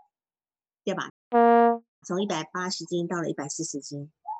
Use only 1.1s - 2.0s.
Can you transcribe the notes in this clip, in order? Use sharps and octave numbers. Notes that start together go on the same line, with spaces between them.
A#3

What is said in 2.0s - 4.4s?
从一百八十斤到了一百四十斤。